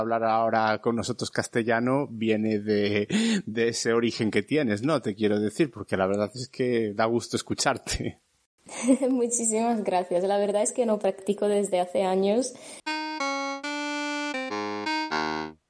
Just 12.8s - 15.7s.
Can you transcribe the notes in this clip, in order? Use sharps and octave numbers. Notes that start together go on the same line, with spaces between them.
D#4
C#4
D4
C4
G#2
D#4
D#2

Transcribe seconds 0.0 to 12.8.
hablar ahora con nosotros castellano viene de, de ese origen que tienes, ¿no? Te quiero decir, porque la verdad es que da gusto escucharte. Muchísimas gracias. La verdad es que no practico desde hace años,